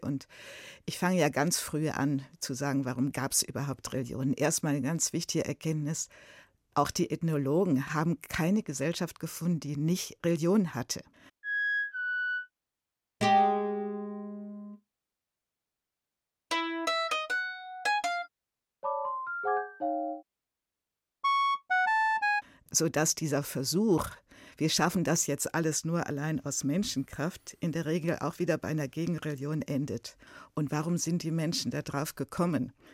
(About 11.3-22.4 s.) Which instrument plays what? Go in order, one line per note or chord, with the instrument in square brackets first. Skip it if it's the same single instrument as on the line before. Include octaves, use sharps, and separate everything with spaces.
[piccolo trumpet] G#6
F#6
[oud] G#3 G4
[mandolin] E4
E5
D#5
F#5
G#5
F5
[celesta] C#5 D5 A5 B5 D6
C6
F6
G#4 C5 F#5 G#5 D6 G#6
G6
D#4 C#5 F5 G5
[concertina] C#6
F#5
A5
G#5